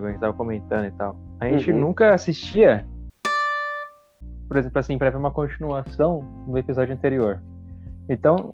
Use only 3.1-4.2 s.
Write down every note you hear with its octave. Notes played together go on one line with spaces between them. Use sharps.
D5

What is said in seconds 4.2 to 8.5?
por exemplo, assim, pra ver uma continuação do episódio anterior. Então,